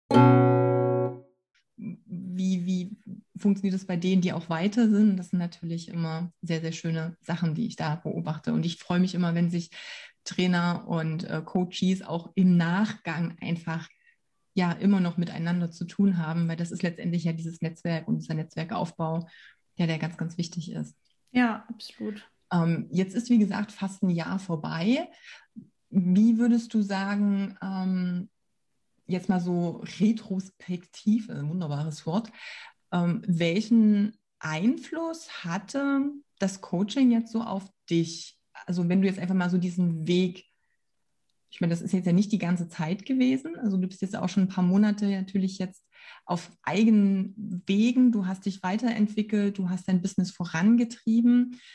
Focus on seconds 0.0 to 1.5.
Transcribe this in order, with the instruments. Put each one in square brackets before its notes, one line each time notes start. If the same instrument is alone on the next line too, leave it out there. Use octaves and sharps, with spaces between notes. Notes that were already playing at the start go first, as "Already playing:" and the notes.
[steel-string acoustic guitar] B2 C#4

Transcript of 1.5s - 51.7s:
wie, wie funktioniert das bei denen, die auch weiter sind? Das sind natürlich immer sehr, sehr schöne Sachen, die ich da beobachte. Und ich freue mich immer, wenn sich Trainer und äh, Coaches auch im Nachgang einfach ja immer noch miteinander zu tun haben, weil das ist letztendlich ja dieses Netzwerk und dieser Netzwerkaufbau, ja, der ganz, ganz wichtig ist. Ja, absolut. Ähm, jetzt ist, wie gesagt, fast ein Jahr vorbei. Wie würdest du sagen, ähm, jetzt mal so retrospektiv, ein wunderbares Wort, ähm, welchen Einfluss hatte das Coaching jetzt so auf dich? Also wenn du jetzt einfach mal so diesen Weg, ich meine, das ist jetzt ja nicht die ganze Zeit gewesen, also du bist jetzt auch schon ein paar Monate natürlich jetzt auf eigenen Wegen, du hast dich weiterentwickelt, du hast dein Business vorangetrieben.